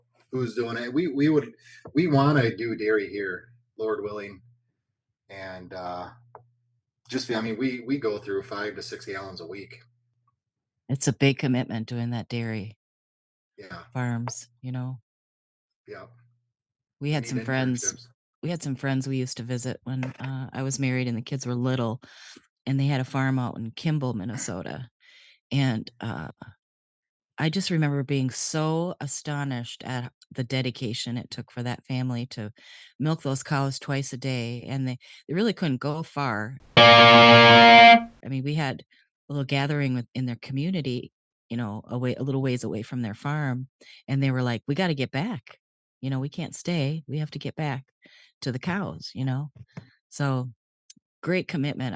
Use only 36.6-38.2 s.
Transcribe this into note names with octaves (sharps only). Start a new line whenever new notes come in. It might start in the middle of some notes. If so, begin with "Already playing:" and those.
A#3 D5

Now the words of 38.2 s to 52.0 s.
I mean, we had a little gathering with, in their community, you know, away a little ways away from their farm, and they were like, "We got to get back. You know, we can't stay. We have to get back to the cows." You know, so great commitment.